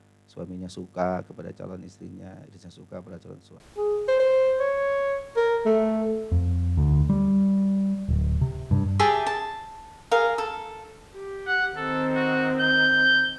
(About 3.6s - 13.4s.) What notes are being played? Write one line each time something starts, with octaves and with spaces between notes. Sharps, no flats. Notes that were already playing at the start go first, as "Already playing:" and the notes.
G#4
C5
C5
C#5
A#4
A3
F2
D2
G3
D1
C3
G2
G4 G#4 E5 A5
A5
G#4 A#4 F5
A4
G4
F#5
D#3 C4 A4
F#4
G6